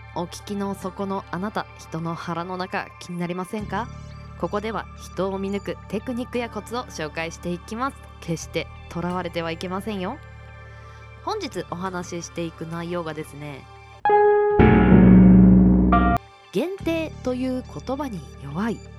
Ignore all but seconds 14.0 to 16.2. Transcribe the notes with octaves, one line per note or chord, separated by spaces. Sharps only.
G#4 G#5
B1 G#2 C3 A3 F#4
A#2 F#3 G#3
F5 D6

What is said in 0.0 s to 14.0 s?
お聞きの底のあなた、人の腹の中気になりませんか？ここでは人を見抜くテクニックやコツを紹介していきます。決して囚われてはいけませんよ。本日お話ししていく内容がですね、